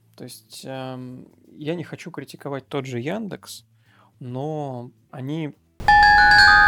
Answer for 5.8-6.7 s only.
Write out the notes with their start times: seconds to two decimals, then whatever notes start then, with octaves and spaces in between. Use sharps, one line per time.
5.88 G#5 A6
6.03 G#6
6.18 F#6
6.31 G#6
6.38 G6
6.48 D#6